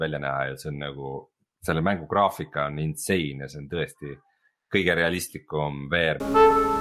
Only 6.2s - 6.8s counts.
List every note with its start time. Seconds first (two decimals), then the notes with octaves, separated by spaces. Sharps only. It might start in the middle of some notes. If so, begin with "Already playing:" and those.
Already playing: G#3 C#4
6.35 A4